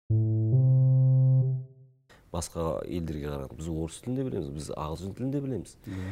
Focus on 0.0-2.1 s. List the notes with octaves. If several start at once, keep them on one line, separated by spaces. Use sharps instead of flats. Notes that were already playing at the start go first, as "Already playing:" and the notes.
A2
C3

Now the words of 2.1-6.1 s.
Басқа елдерге қарағанда біз орыс тілін де білеміз біз ағылшын тілін де білеміз.